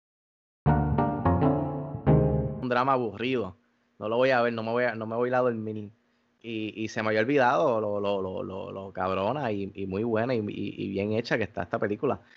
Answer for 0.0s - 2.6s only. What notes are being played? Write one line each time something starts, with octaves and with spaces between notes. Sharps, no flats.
D2 D3 A#3 D4 A#4 F#5
A#3 D4 G4 A#4
F2 F4 C#5 G#5 A#5
D3 C4 C#4 E4
D2 C3 D#3 G#3